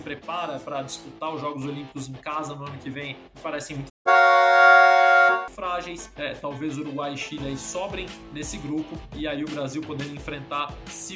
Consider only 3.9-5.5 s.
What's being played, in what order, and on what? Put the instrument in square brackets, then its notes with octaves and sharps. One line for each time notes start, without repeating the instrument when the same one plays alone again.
[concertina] F#4 A#4 C#5 F5 F#5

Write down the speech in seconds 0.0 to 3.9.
prepara para disputar os Jogos Olímpicos em casa no ano que vem, me parecem muito